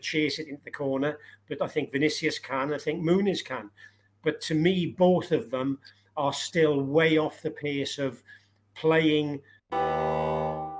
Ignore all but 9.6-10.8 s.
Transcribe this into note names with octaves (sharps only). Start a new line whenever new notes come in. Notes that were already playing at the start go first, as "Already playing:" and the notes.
D#2 B3 E4 G4 B4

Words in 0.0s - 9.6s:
chase it into the corner, but I think Vinicius can. I think Muniz can. But to me, both of them are still way off the pace of playing